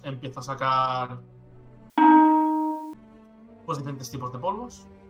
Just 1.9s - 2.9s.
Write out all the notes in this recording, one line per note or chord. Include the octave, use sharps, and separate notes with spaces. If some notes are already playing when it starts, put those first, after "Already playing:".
D#4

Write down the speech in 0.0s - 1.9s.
Empiezo a sacar